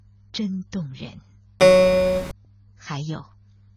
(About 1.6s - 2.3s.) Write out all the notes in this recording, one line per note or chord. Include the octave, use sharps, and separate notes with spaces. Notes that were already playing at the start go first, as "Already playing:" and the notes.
F#3